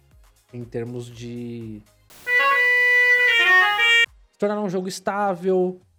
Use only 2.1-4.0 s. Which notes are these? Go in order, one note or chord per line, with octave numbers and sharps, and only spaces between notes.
B4
C#5
B4
B4
A#4
F4
F#4
G#4
A#4